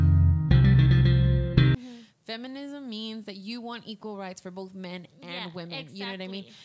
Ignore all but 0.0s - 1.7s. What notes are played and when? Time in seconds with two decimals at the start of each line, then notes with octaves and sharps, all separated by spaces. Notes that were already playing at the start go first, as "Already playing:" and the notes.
Already playing: F2 C3 D#3
0.50 C2 C3 F3
0.64 G3
0.78 D#3
0.91 F3
1.05 F3
1.57 C3 D#3